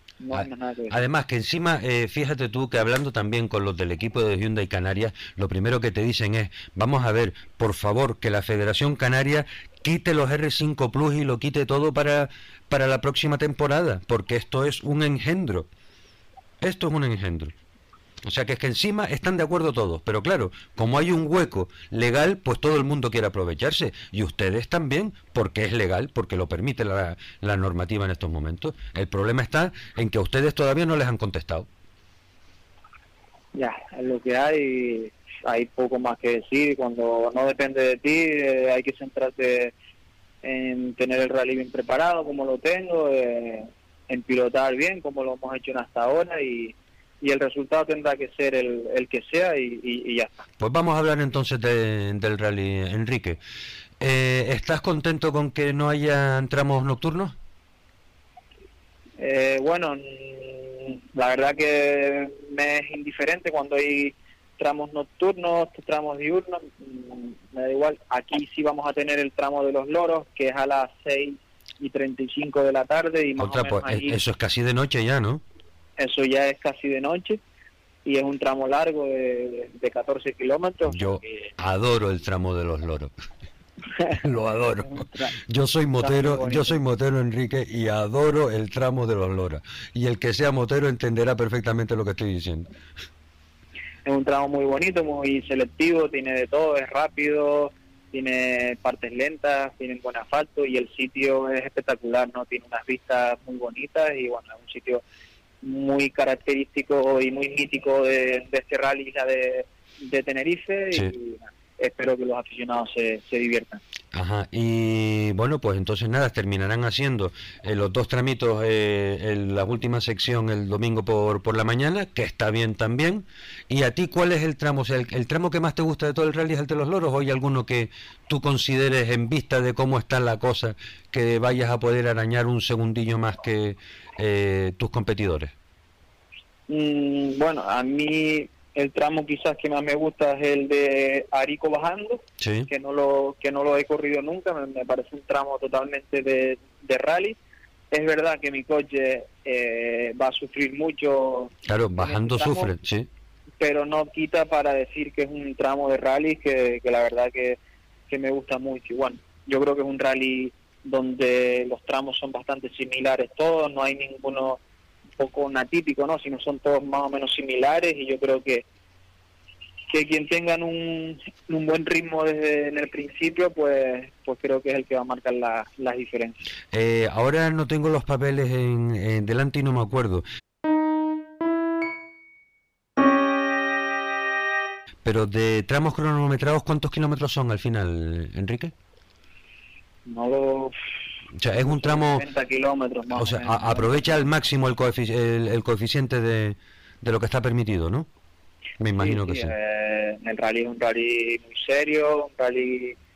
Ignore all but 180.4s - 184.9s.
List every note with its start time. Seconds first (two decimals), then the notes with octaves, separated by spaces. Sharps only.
180.64 D#4
181.41 E4
181.82 C#7
182.97 C#4 G4 D#5 A#6